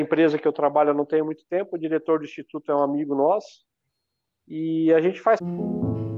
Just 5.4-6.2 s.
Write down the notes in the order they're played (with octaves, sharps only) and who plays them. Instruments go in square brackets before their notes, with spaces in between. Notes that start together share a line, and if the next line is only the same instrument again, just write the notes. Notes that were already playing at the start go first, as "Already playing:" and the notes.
Already playing: [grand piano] F3
G#3 B3
A2